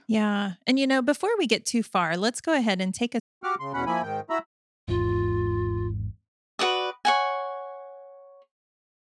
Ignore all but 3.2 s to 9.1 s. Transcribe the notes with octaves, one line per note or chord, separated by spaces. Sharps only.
F#4 G4 F#5 D6 F6
C#3 C6
E2 B2 C#4 F#5 B5
F3 A#3 E4 G#5 B5
G#2 D#3 G5
E4 F#4 E5 A#5 B5 E6
G#1 E2 G#2 F4
F#4 B4 D5 D#6
C#5 F#5 G#5